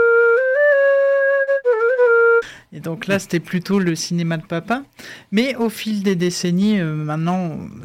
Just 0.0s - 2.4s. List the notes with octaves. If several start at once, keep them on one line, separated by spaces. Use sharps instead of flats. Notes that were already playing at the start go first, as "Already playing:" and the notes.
Already playing: A#4
C5
D5
C#5
C#5
B4
A4
A#4
C5
B4
A#4